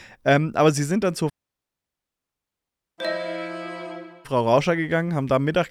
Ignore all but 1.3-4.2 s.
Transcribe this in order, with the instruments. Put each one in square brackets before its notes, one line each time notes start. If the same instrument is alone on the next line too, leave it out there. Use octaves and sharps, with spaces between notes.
[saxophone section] F3 E4 [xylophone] C5 D#5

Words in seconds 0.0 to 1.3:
Ähm, aber sie sind dann zur